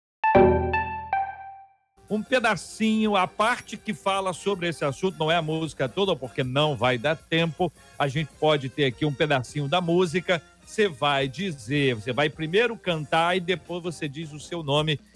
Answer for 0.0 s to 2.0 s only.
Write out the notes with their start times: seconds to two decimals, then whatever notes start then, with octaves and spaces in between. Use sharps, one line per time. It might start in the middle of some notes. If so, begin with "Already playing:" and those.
0.24 A5
0.35 E2 B2 G3 G5
0.73 A5
1.13 G5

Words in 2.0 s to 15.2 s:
um pedacinho, a parte que fala sobre esse assunto, não é a música toda, porque não vai dar tempo. A gente pode ter aqui um pedacinho da música. Você vai dizer, você vai primeiro cantar e depois você diz o seu nome